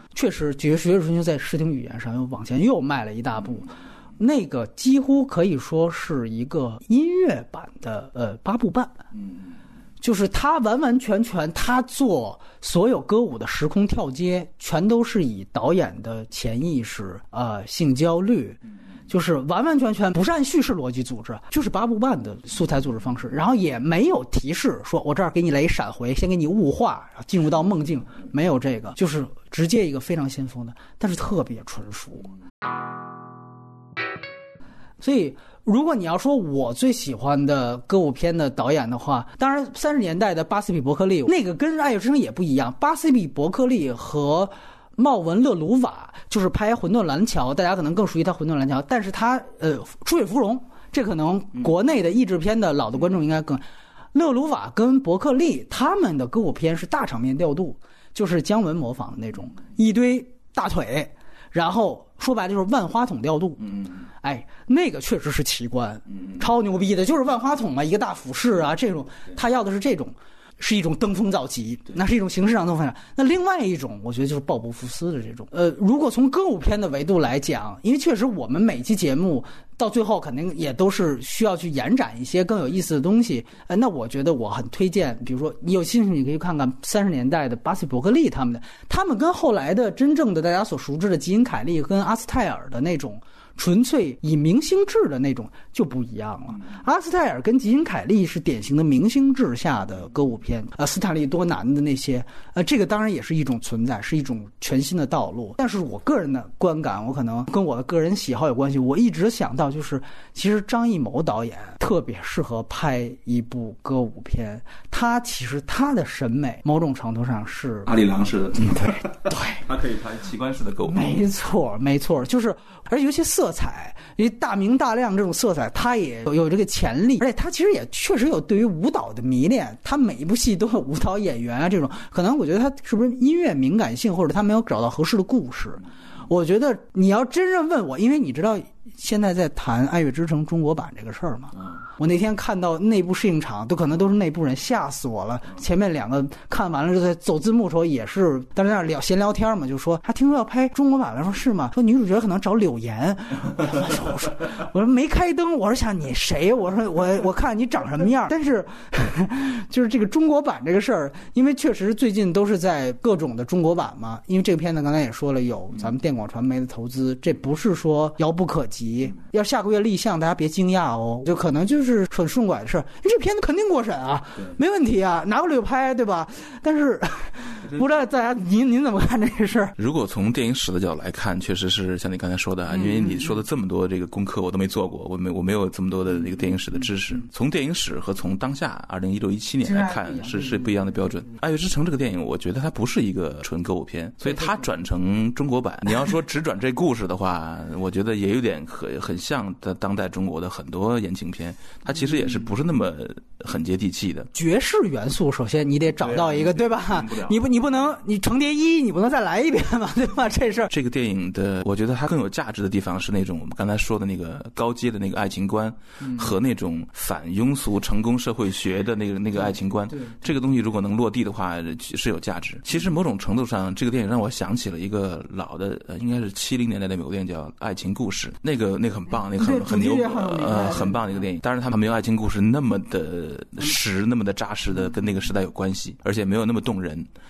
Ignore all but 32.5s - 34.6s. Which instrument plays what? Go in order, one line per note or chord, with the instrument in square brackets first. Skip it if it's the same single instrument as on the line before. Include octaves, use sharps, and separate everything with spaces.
[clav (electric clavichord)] B2 E3 G#3
E4 F#4 G4 B4 C#5 D#5
C#5